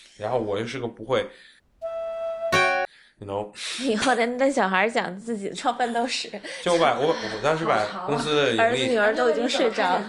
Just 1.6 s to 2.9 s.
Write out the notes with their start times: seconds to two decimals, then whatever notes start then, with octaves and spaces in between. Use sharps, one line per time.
1.82 E5
2.52 F#4 C#5 G5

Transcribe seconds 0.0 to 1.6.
然后我又是个不会。